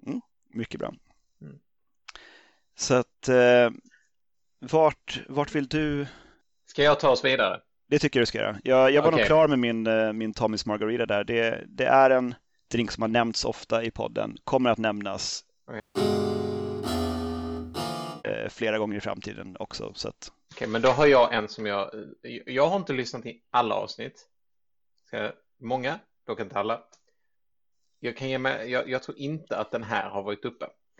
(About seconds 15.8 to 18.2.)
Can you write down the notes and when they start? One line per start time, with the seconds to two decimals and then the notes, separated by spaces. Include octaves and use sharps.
15.96 G2 B2 D3 G#3
16.83 A#1 E2 F3 D4 E5
17.75 D3 E3 F3 A#3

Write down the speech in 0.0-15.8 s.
Mm, mycket bra. Mm. Så att eh, vart, vart vill du? Ska jag ta oss vidare? Det tycker jag du ska göra. Jag, jag var okay. nog klar med min, eh, min Tommys Margarita där. Det, det är en drink som har nämnts ofta i podden, kommer att nämnas okay.